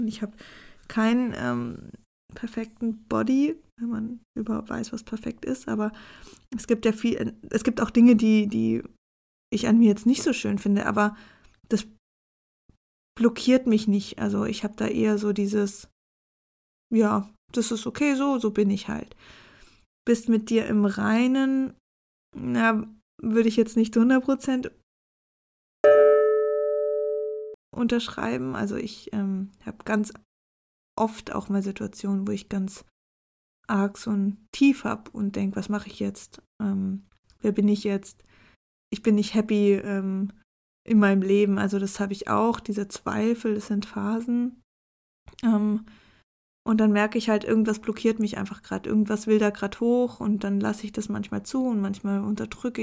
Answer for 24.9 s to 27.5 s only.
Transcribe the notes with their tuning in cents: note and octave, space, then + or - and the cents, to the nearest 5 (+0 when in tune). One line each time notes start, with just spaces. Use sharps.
A4 -35 D5 +0